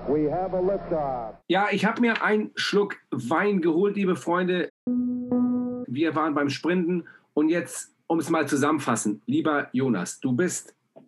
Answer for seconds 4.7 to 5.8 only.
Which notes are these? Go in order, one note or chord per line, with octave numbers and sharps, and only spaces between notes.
B3
B3